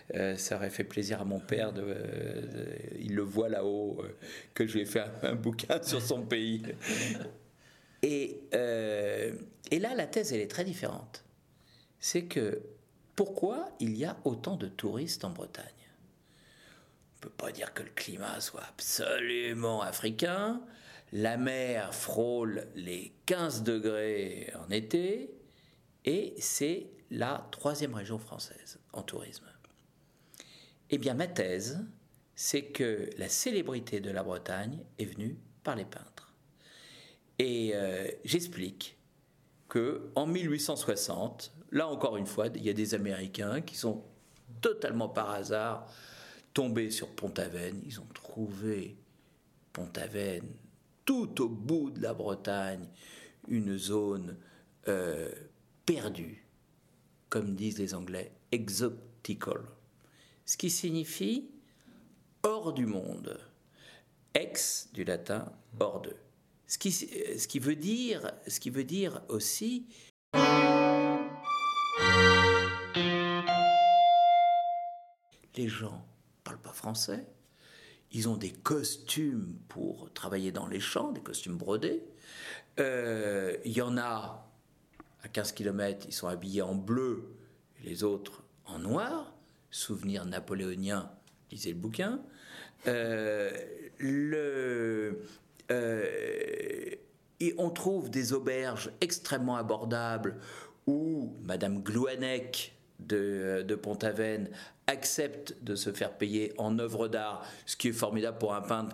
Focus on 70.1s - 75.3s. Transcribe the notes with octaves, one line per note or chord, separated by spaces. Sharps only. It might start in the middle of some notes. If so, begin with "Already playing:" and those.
D3 B3 C#4
D6
F#2 A#4 D6 F6 G6 B6
F3
F5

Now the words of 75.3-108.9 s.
les gens parlent pas français, ils ont des costumes pour travailler dans les champs, des costumes brodés. Euh, il y en a à 15 km, ils sont habillés en bleu, les autres en noir. Souvenir napoléonien, lisez le bouquin. Euh, euh, on trouve des auberges extrêmement abordables où Madame Glouanec de, de Pont-Aven accepte de se faire payer en œuvres d'art, ce qui est formidable pour un peintre